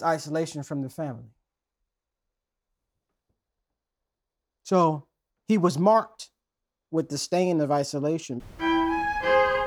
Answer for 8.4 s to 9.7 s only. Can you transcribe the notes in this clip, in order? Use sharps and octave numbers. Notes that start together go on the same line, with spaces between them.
E4 G5
G#5
G#4 C5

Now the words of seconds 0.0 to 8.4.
isolation from the family. So he was marked with the stain of isolation